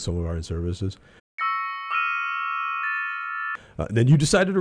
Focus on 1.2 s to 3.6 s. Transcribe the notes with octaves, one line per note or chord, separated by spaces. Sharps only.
C#6 E6 A#6 C#7
D6 E6 F6 A#6 D#7
A6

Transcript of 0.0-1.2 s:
some of our in-services